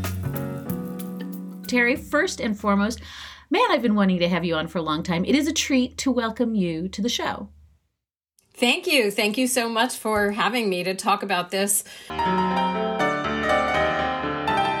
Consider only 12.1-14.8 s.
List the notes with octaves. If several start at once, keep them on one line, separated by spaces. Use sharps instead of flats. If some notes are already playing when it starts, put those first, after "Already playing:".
Already playing: D#2
A#5
F#3
A#5
C4
G5 A#5
A3
D3 D5 F#5
D2
D#5
C4 D5 F#5
F#5
D#2 D#5 G5
C4
D3
C2 A5
G5
A5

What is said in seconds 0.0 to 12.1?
Terri, first and foremost, man, I've been wanting to have you on for a long time. It is a treat to welcome you to the show. Thank you. Thank you so much for having me to talk about this